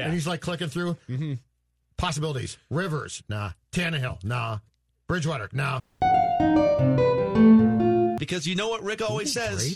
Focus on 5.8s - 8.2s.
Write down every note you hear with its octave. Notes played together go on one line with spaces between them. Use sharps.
F#5
F5
D#4
D5
C3
B4
G3
A3
A#2
F4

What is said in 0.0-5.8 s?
and he's like clicking through mm-hmm. possibilities. Rivers, nah. Tannehill, nah. Bridgewater, nah.